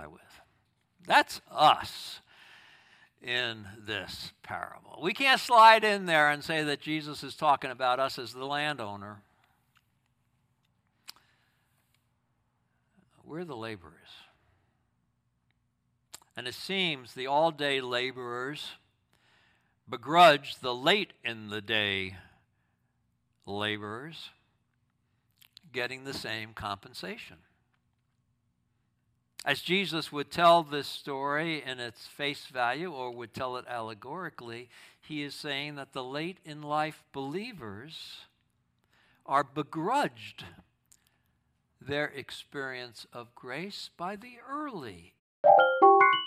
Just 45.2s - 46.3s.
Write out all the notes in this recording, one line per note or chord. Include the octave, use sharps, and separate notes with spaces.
D5 D#5 F5 G5 G#5
C5 F6 G7
F4 G4 G5 C#6
C6 C#6 F#6 C7 C#7
F#7